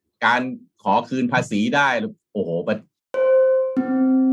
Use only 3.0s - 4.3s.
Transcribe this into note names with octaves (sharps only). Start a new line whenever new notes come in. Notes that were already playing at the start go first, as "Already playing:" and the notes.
C5
C4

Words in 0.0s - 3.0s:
การขอคืนภาษีได้โอ้โหประ